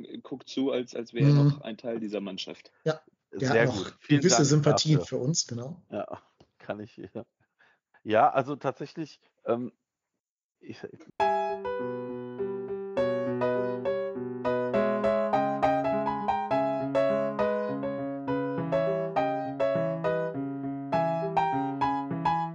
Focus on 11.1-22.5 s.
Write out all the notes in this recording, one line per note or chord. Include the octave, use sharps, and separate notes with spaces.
G3 E5 G#5
G3
B4
B2
B2
G3
G3
B2 C#5
B2
B4 D#5
G3
G3 C#5
B2
B2 B4 D#5
G#3 C#5 E5
G#3 C#5 E5
C#3 D#5 G5
C#3 D#5 G5
E5 G#5
G#3
G#5 B5
G#3
G5 A#5
C#3 E5 G#5
C#3
C#5 E5
G#3
G#3 B4 D#5
C#3
C#5
C#3
C#3 B4
E3
C#5 E5
G3
C#3 D#5 G5
C#3
C#5 E5
E3
G3 B4 D#5
C#3
C#3
E3 E5 G#5
G3
G5 A#5
C#3
C#3 G#5 B5
E3
G#5 B5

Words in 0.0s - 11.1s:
guckt zu, als, als wäre er Mhm. noch ein Teil dieser Mannschaft. Der sehr hat noch gut. Vielen gewisse Dank Sympathien dafür. für uns, genau. Ja, kann ich. Ja, ja also tatsächlich, ähm, ich,